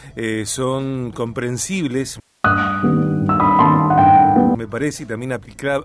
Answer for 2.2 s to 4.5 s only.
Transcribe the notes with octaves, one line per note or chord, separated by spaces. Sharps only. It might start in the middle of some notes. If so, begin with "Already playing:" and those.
G2 D#6 F#6
D#3 G3 B3
G2
E6
B5 D#6
D#3 G3 B3 A5 C6
F#5
G2 G5
G3 B3